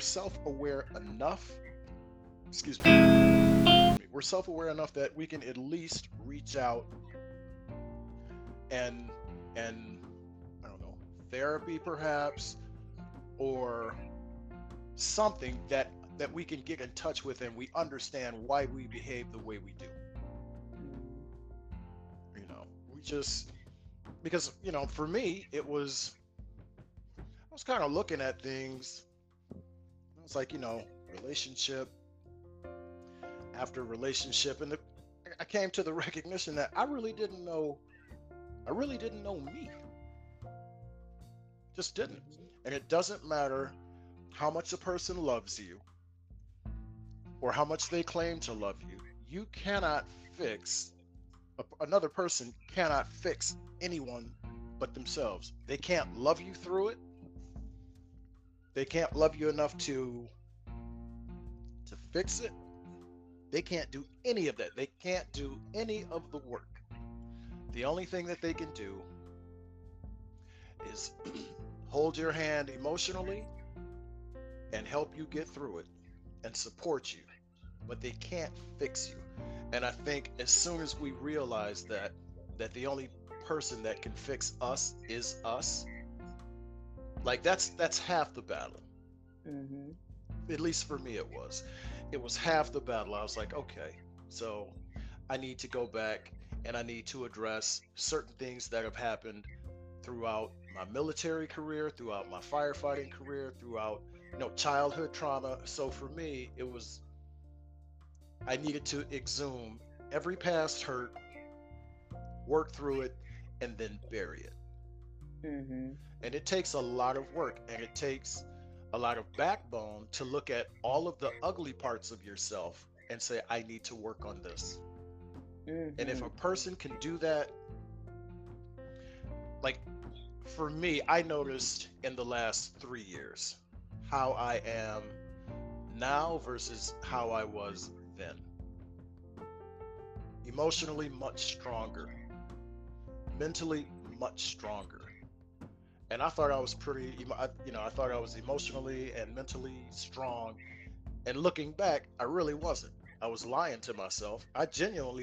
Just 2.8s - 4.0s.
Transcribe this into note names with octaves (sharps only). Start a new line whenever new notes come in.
F2 C3 G#3 E4
F4